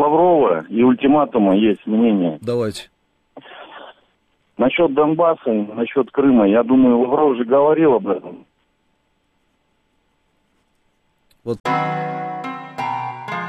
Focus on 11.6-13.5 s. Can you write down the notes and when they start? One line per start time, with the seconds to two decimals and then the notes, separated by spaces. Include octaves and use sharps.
11.65 D#3 F#3 C4 C#4 F#4 B4
12.44 C4
12.78 B2 G5 A#5
13.28 F3 G#3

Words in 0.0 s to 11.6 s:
Лаврова и ультиматума есть мнение. Давайте. Насчет Донбасса, насчет Крыма, я думаю, Лавров же говорил об этом. Вот